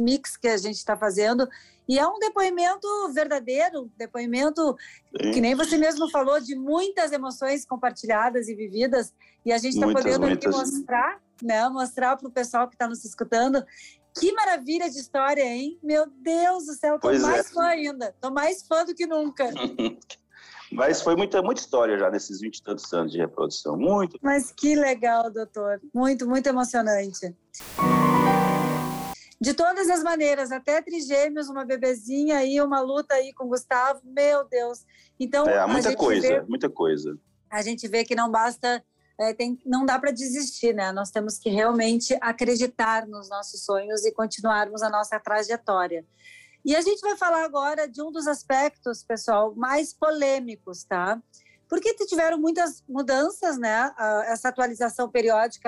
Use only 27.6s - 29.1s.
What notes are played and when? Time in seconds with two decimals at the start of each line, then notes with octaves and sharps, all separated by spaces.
27.78 D#3 F#3 B3 D4 C#6
27.91 C#6
28.02 C6
28.14 B5
28.26 G5